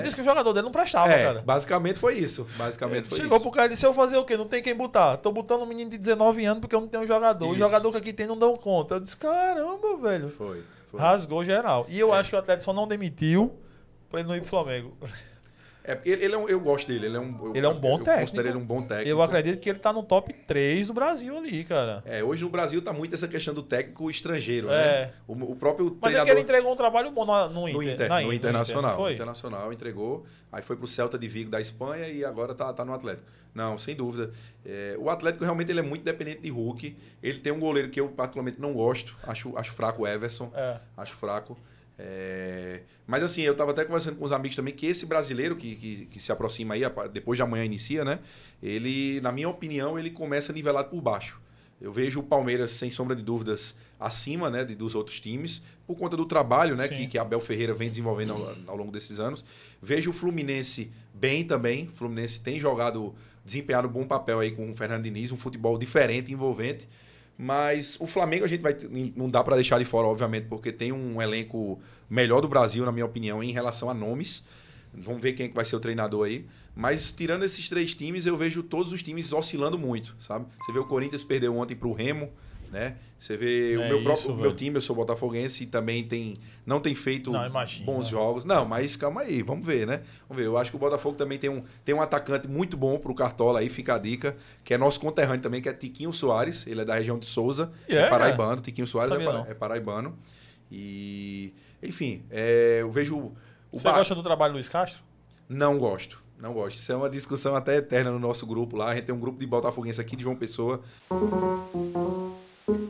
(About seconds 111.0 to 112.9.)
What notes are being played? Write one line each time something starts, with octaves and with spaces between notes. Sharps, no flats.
F#3
G#3
F#3
F#3
F3
F3
F#3
G#3